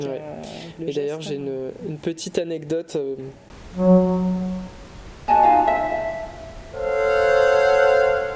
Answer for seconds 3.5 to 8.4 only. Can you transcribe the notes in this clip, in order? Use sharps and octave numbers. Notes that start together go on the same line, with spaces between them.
F#3
F#4 D#5 G#5 A5
D#4 F4 F5
E5
A4 C5 C#5 F5 F#5